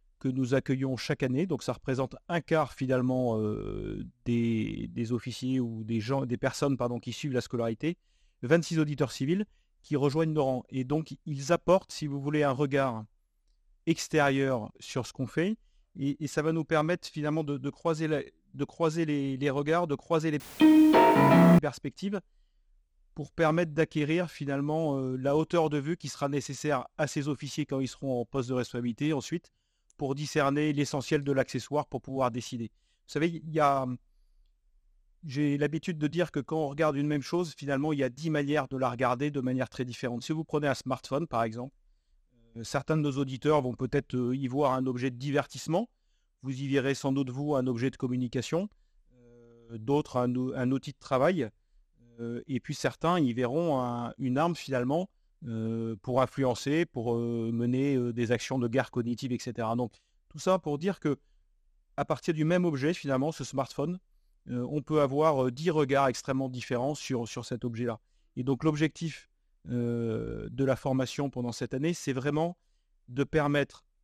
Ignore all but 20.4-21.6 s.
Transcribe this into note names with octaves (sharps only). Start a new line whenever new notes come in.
D#4
F#4 G#4 A#4 C5 E5
G2 C#3 E4
F3 B3 G#4 E5